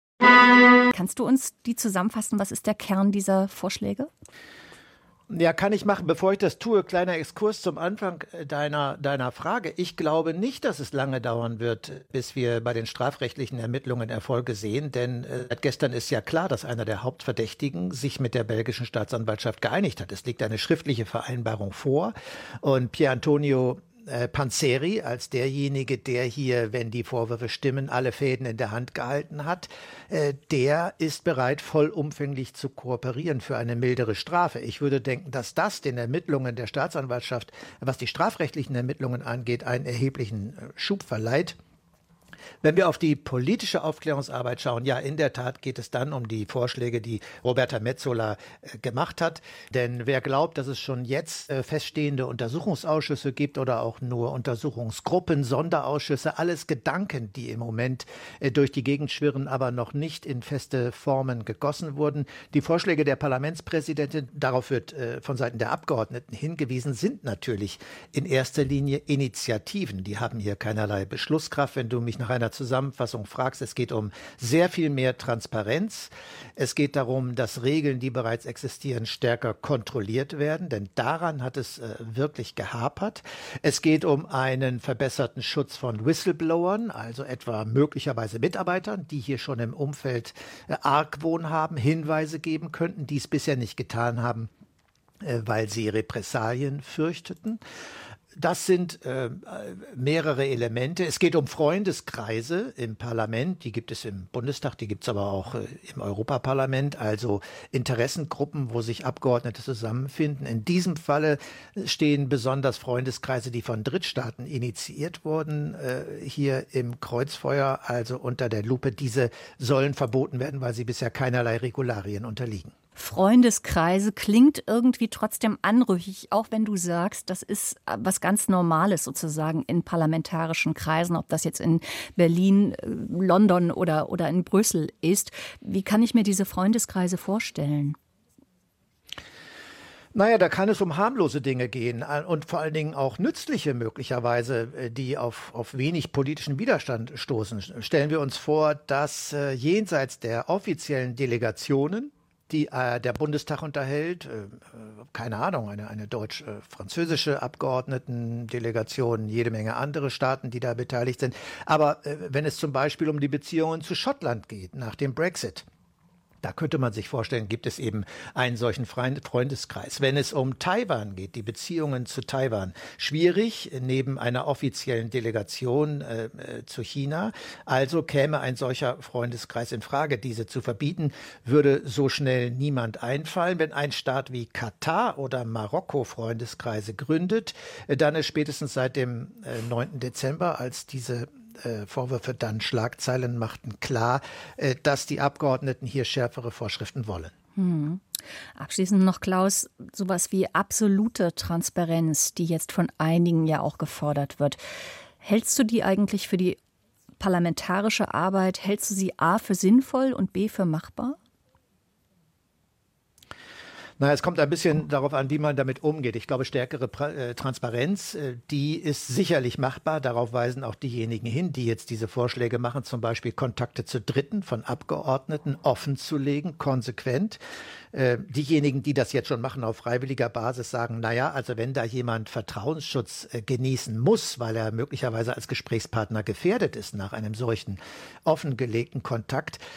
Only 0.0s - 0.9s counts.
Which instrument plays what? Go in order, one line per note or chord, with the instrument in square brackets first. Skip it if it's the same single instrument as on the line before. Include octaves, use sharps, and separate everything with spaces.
[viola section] B3 [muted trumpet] B5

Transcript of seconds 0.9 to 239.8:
Kannst du uns die zusammenfassen? Was ist der Kern dieser Vorschläge? Ja, kann ich machen. Bevor ich das tue, kleiner Exkurs zum Anfang äh, deiner, deiner Frage. Ich glaube nicht, dass es lange dauern wird, bis wir bei den strafrechtlichen Ermittlungen Erfolge sehen, denn äh, seit gestern ist ja klar, dass einer der Hauptverdächtigen sich mit der belgischen Staatsanwaltschaft geeinigt hat. Es liegt eine schriftliche Vereinbarung vor und Pier Antonio äh, Panzeri als derjenige, der hier, wenn die Vorwürfe stimmen, alle Fäden in der Hand gehalten hat, äh, der ist bereit, vollumfänglich zu kooperieren für eine mildere Strafe. Ich würde denken, dass das den Ermittlungen der Staatsanwaltschaft, was die strafrechtlichen Ermittlungen angeht, einen erheblichen äh, Schub verleiht. Wenn wir auf die politische Aufklärungsarbeit schauen, ja, in der Tat geht es dann um die Vorschläge, die Roberta Metzola äh, gemacht hat. Denn wer glaubt, dass es schon jetzt äh, feststehende Untersuchungsausschüsse gibt oder auch nur Untersuchungsgruppen, Sonderausschüsse, alles Gedanken, die im Moment äh, durch die Gegend schwirren, aber noch nicht in feste Formen gegossen wurden. Die Vorschläge der Parlamentspräsidentin, darauf wird von Seiten der Abgeordneten hingewiesen, sind natürlich in erster Linie Initiativen. Die haben hier keinerlei Beschlusskraft. Wenn du mich nach einer Zusammenfassung fragst, es geht um sehr viel mehr Transparenz. Es geht darum, dass Regeln, die bereits existieren, stärker kontrolliert werden, denn daran hat es äh, wirklich gehapert. Es geht um einen verbesserten Schutz von Whistleblowern, also etwa möglicherweise Mitarbeitern, die hier schon im Umfeld äh, Argwohn haben, Hinweise geben könnten, die es bisher nicht getan haben äh, weil sie Repressalien fürchteten. Das sind äh, mehrere Elemente. Es geht um Freundeskreise im Parlament, die gibt es im Bundestag, die gibt es aber auch äh, im Europaparlament, also Interessengruppen, wo sich Abgeordnete zusammenfinden. In diesem Falle stehen besonders Freundeskreise, die von Drittstaaten initiiert wurden, äh, hier im Kreuzfeuer, also unter der Lupe. Diese sollen verboten werden, weil sie bisher keinerlei Regularien unterliegen. Freundeskreise klingt irgendwie trotzdem anrüchig, auch wenn du sagst, das ist was ganz Normales sozusagen in parlamentarischen Kreisen, ob das jetzt in Berlin, äh, London oder, oder in Brüssel ist. Wie kann ich mir diese Freundeskreise vorstellen? Naja, da kann es um harmlose Dinge gehen äh, und vor allen Dingen auch nützliche möglicherweise, äh, die auf, auf wenig politischen Widerstand stoßen. Stellen wir uns vor, dass äh, jenseits der offiziellen Delegationen die äh, der Bundestag unterhält. Äh, äh keine Ahnung, eine, eine deutsch-französische Abgeordnetendelegation, jede Menge andere Staaten, die da beteiligt sind. Aber äh, wenn es zum Beispiel um die Beziehungen zu Schottland geht, nach dem Brexit, da könnte man sich vorstellen, gibt es eben einen solchen Freundeskreis. Wenn es um Taiwan geht, die Beziehungen zu Taiwan, schwierig neben einer offiziellen Delegation äh, äh, zu China. Also käme ein solcher Freundeskreis in Frage. Diese zu verbieten, würde so schnell niemand einfallen. Wenn ein Staat wie Katar oder Marokko Freundeskreise gründet, äh, dann ist spätestens seit dem äh, 9. Dezember, als diese äh, Vorwürfe dann Schlagzeilen machten klar, äh, dass die Abgeordneten hier schärfere Vorschriften wollen. Hm. Abschließend noch, Klaus, sowas wie absolute Transparenz, die jetzt von einigen ja auch gefordert wird. Hältst du die eigentlich für die parlamentarische Arbeit, hältst du sie A für sinnvoll und B für machbar? Na, es kommt ein bisschen darauf an, wie man damit umgeht. Ich glaube, stärkere pra äh, Transparenz, äh, die ist sicherlich machbar. Darauf weisen auch diejenigen hin, die jetzt diese Vorschläge machen, zum Beispiel Kontakte zu Dritten von Abgeordneten offen zu legen, konsequent. äh, diejenigen, die das jetzt schon machen auf freiwilliger Basis, sagen, naja, also wenn da jemand Vertrauensschutz äh, genießen muss, weil er möglicherweise als Gesprächspartner gefährdet ist nach einem solchen offengelegten Kontakt,